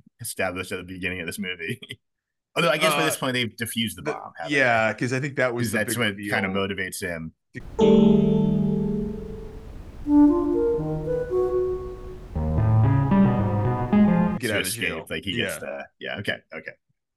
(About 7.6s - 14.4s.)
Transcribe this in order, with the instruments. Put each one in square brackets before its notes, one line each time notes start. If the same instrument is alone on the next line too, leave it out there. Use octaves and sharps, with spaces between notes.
[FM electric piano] D#3 G3 A3 G#4 A4
[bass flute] D4
F4
A#4
D#3
B4
F#4
[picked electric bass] D#2
A2
C#3
G3
B2
G#2
B2
G#3
F3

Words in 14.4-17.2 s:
get to out of escape. jail. Like he yeah. gets the yeah. Okay, okay.